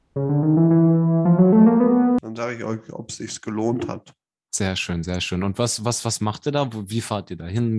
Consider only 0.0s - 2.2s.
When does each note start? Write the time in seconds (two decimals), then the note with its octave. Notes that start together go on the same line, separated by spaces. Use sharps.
0.16 C#3
0.29 D3
0.43 D#3
0.57 E3
0.71 E3
1.25 F3
1.38 F#3
1.52 A3
1.66 A#3
1.80 B3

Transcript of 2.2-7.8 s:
Dann sage ich euch, ob es sich gelohnt hat. Sehr schön, sehr schön. Und was, was, was macht ihr da? Wie fahrt ihr da hin?